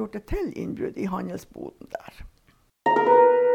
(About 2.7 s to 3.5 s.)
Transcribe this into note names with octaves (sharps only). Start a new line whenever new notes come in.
A#5
A#4
B4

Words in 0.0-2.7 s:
gjort et til innbrudd i handelsboden der.